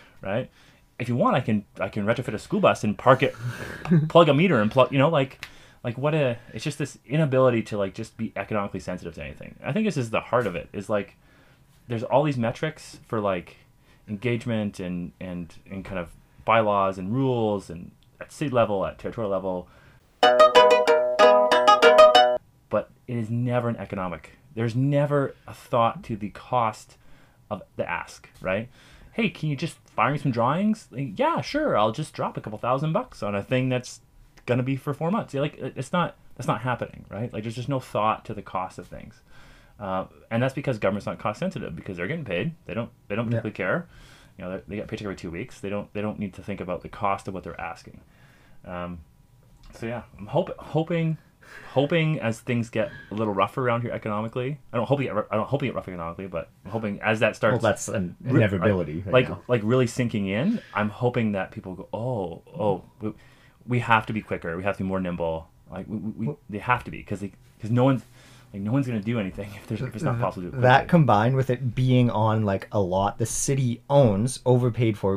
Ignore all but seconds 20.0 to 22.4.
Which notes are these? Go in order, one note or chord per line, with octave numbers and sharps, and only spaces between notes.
B2 F#5
D#5
G#3 B3 B4
B4
B2 A#4
G#3 B3 G#4
B2 E4
G#4
G#3 B3 A#4
D#5
B2 F#5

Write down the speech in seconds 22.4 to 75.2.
but it is never an economic there's never a thought to the cost of the ask right hey can you just fire me some drawings like, yeah sure i'll just drop a couple thousand bucks on a thing that's gonna be for four months like it's not that's not happening right? Like there's just no thought to the cost of things. Uh, and that's because government's not cost sensitive because they're getting paid. They don't they don't Yeah. particularly care. You know they- get paid every two weeks. They don't they don't need to think about the cost of what they're asking. Um, so yeah i'm hope, hoping hoping as things get a little rougher around here economically i don't hope you get, i don't hope you get rough economically but i'm hoping as that starts well that's an inevitability right like now. like really sinking in i'm hoping that people go oh oh we, we have to be quicker. We have to be more nimble like we, we, they have to be because because no one's like no one's going to do anything if there's if it's not possible to do it that combined with it being on like a lot the city owns overpaid for